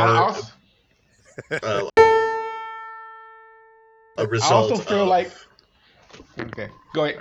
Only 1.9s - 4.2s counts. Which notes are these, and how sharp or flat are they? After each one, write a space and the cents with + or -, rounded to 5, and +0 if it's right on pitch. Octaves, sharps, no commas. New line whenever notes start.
A4 +20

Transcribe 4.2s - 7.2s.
I result. also feel of- like Okay. Go ahead,